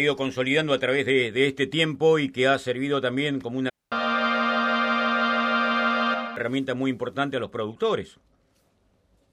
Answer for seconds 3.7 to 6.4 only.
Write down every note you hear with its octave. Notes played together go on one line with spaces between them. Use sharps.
A#3 C5 D5 D#5 F5 G5